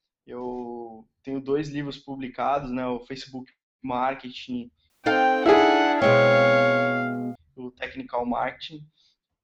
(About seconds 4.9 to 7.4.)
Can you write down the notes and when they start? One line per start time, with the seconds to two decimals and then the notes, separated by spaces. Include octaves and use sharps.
5.06 C4 D#4 A4 F5 G5
5.46 D4 E4 G#4 F#5
6.02 B2 G#3 C4 C#5 F5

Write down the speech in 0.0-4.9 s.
Eu tenho dois livros publicados, né? O Facebook Marketing,